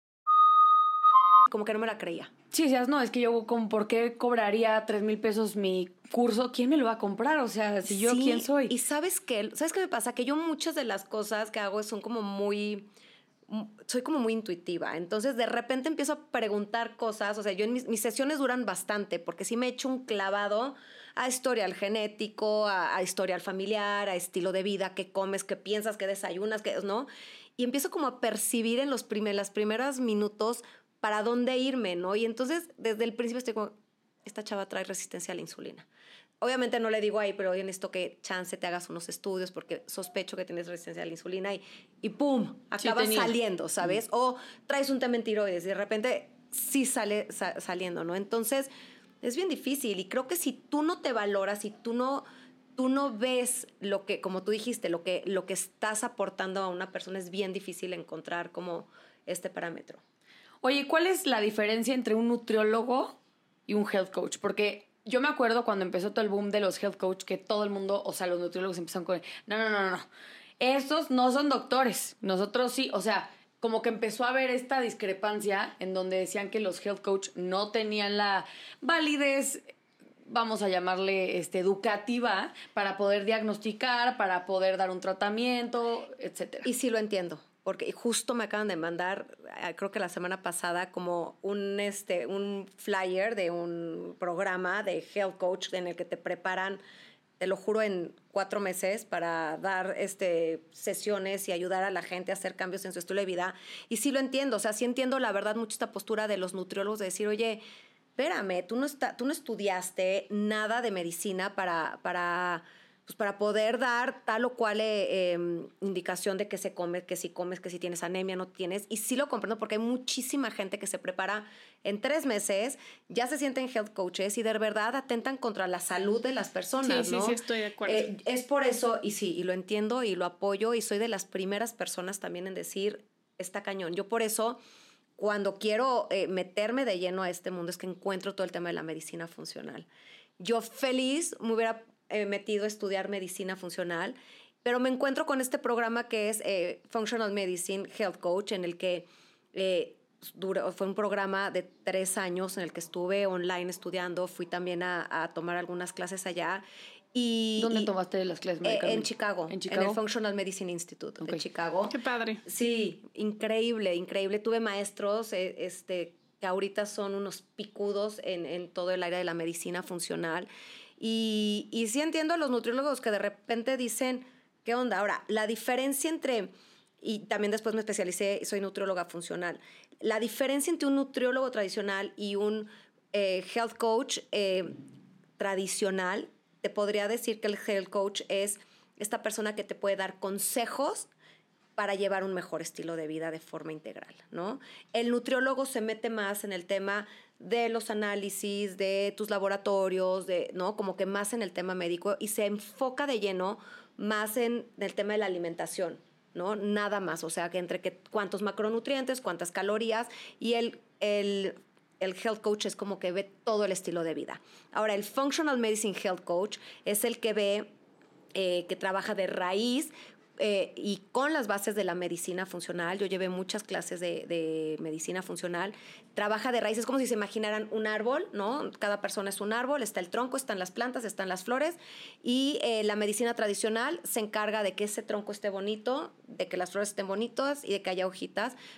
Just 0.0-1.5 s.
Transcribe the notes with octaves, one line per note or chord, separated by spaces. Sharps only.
D#6
D#6
C6
D#6